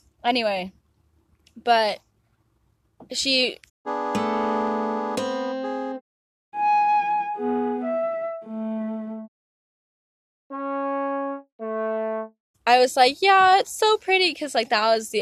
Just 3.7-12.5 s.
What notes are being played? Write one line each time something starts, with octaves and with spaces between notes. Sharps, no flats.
B3 D4 G#4
A3
B3 C4
G#4
G#5
B3 G#4
E5
A3
C#4
A3